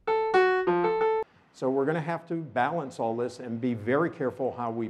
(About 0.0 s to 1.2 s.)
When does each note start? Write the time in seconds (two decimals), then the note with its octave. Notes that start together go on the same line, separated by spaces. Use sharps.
0.07 A4
0.34 F#4
0.67 F3
0.84 A4
1.01 A4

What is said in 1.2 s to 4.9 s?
So we're going to have to balance all this and be very careful how we